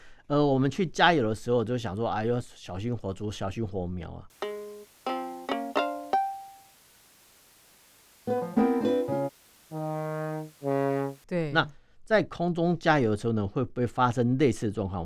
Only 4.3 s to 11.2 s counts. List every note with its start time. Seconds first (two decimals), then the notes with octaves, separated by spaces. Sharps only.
4.42 G#3
5.06 F3 C4
5.49 A#3 C#4
5.76 D4 C5 F5
6.13 G5
8.27 B3 B4
8.42 F3
8.56 B3 C4 E4 A#4 D#5 G5
8.81 C4 D4 F4 B4
9.08 C#3 F4
9.72 D#3
10.63 C#3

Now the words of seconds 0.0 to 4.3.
呃我们去加油的时候就想说，哎呦小心火烛，小心火苗啊。